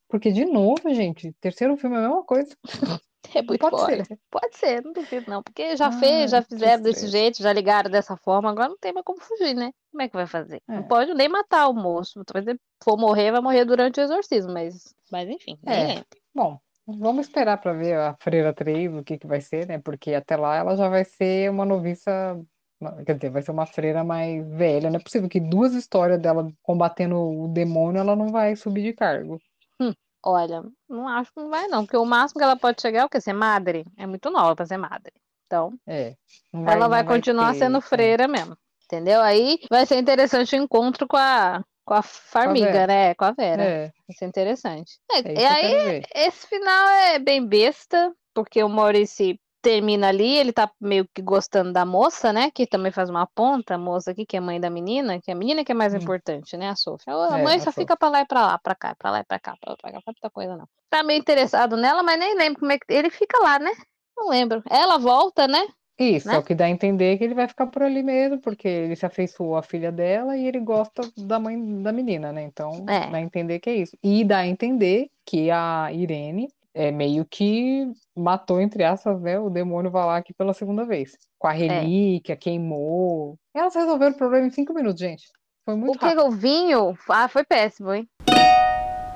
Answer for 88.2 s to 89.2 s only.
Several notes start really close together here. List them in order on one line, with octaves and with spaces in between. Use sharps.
F#5 D#5 A#5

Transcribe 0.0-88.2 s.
Porque, de novo, gente, terceiro filme é a mesma coisa. É muito Pode fora. ser. Pode ser, não duvido não. Porque já ah, fez, já fizeram desse jeito, já ligaram dessa forma, agora não tem mais como fugir, né? Como é que vai fazer? É. Não pode nem matar o moço. Talvez for morrer, vai morrer durante o exorcismo, mas, mas enfim. É. Bom, vamos esperar para ver a Freira 3, o que, que vai ser, né? Porque até lá ela já vai ser uma noviça Quer dizer, vai ser uma freira mais velha. Não é possível que duas histórias dela combatendo o demônio ela não vai subir de cargo. Hum. Olha, não acho que não vai, não. Porque o máximo que ela pode chegar é o quê? Ser madre. É muito nova pra ser madre. Então, é, vai, ela vai continuar vai ter, sendo freira é. mesmo. Entendeu? Aí vai ser interessante o encontro com a, com a Farmiga, né? Com a Vera. É. Vai ser interessante. É, é e aí, esse final é bem besta, porque o Maurício termina ali, ele tá meio que gostando da moça, né? Que também faz uma ponta, a moça aqui, que é mãe da menina, que é a menina que é mais hum. importante, né? A Sofia. A é, mãe só fica pra lá e pra lá, pra cá, pra lá e pra cá, pra lá e pra cá, não muita coisa, não. Tá meio interessado nela, mas nem lembro como é que. Ele fica lá, né? Não lembro. Ela volta, né? Isso, né? é o que dá a entender que ele vai ficar por ali mesmo, porque ele se afeiçoou à filha dela e ele gosta da mãe da menina, né? Então, é. dá a entender que é isso. E dá a entender que a Irene é meio que matou, entre aspas, né, o demônio Valak pela segunda vez. Com a é. relíquia, é. queimou. Elas resolveram o problema em cinco minutos, gente. Foi muito o que rápido. O vinho, ah, foi péssimo, hein?